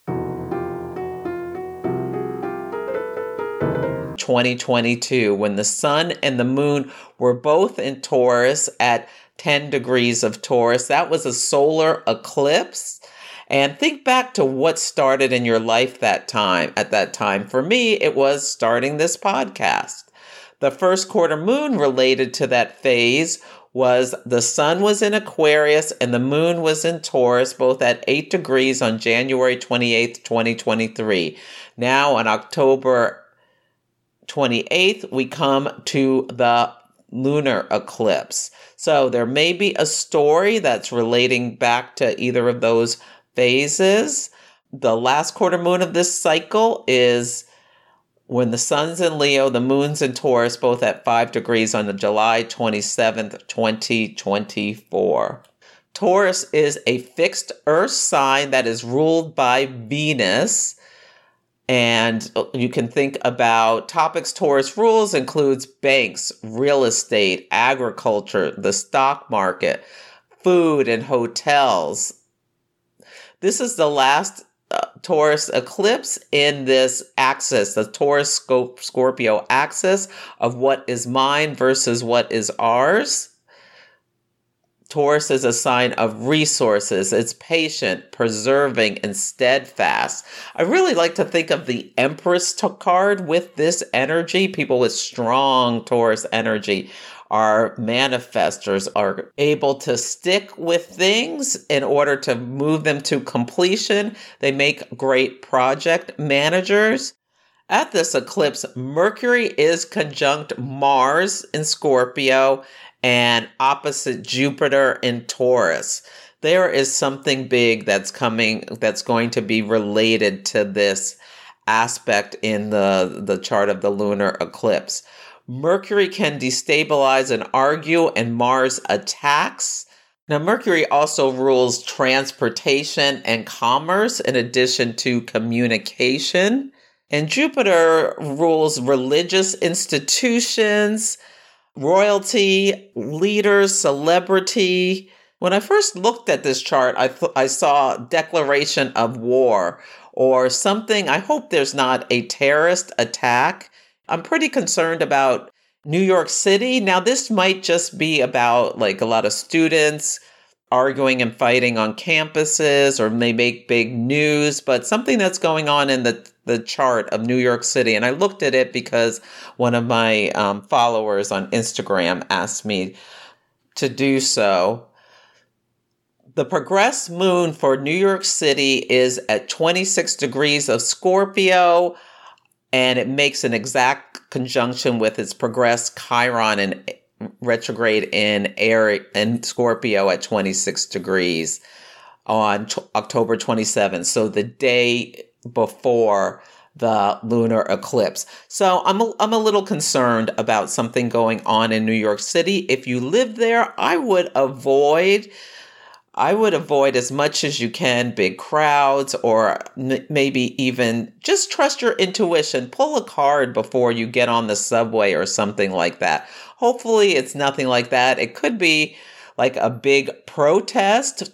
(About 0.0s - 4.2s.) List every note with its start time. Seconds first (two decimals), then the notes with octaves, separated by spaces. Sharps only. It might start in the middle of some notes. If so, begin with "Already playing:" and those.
0.07 F1 E2 B2 F#4
0.51 F4 G4
0.96 F#4
1.25 F4
1.55 F#4
1.84 C2 C3 F3 F#4
2.13 F#4 G#4
2.43 F4 G4
2.72 G#4 A#4
2.88 C5
2.94 A4 B4
3.17 A4 B4
3.39 G#4 A#4
3.60 F#1 E2 C3 D#3 A4 B4
3.75 B4
3.83 A#4 C5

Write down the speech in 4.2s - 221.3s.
2022 when the sun and the moon were both in Taurus at 10 degrees of Taurus. That was a solar eclipse. And think back to what started in your life that time at that time. For me, it was starting this podcast. The first quarter moon related to that phase was the sun was in Aquarius and the moon was in Taurus, both at 8 degrees on January 28th, 2023. Now, on October 28th, we come to the lunar eclipse. So, there may be a story that's relating back to either of those phases. the last quarter moon of this cycle is when the sun's in Leo, the moon's in Taurus, both at 5 degrees on the July 27th, 2024. Taurus is a fixed earth sign that is ruled by Venus. And you can think about topics Taurus rules includes banks, real estate, agriculture, the stock market, food and hotels. This is the last Taurus eclipse in this axis, the Taurus Scorpio axis of what is mine versus what is ours. Taurus is a sign of resources. It's patient, preserving, and steadfast. I really like to think of the Empress card with this energy. People with strong Taurus energy our manifestors are able to stick with things in order to move them to completion. They make great project managers. At this eclipse, Mercury is conjunct Mars in Scorpio and opposite Jupiter in Taurus. There is something big that's coming that's going to be related to this aspect in the the chart of the lunar eclipse. Mercury can destabilize and argue, and Mars attacks. Now, Mercury also rules transportation and commerce in addition to communication. And Jupiter rules religious institutions, royalty, leaders, celebrity. When I first looked at this chart, I, th- I saw declaration of war or something. I hope there's not a terrorist attack I'm pretty concerned about New York City. Now, this might just be about like a lot of students arguing and fighting on campuses or they make big news, but something that's going on in the, the chart of New York City. And I looked at it because one of my um, followers on Instagram asked me to do so. The progress moon for New York City is at 26 degrees of Scorpio and it makes an exact conjunction with its progress Chiron and eh, retrograde in air in Scorpio at 26 degrees on t- October 27th. So the day before the lunar eclipse. So I'm a, I'm a little concerned about something going on in New York City. If you live there, I would avoid I would avoid as much as you can big crowds or maybe even just trust your intuition. Pull a card before you get on the subway or something like that. Hopefully, it's nothing like that. It could be like a big protest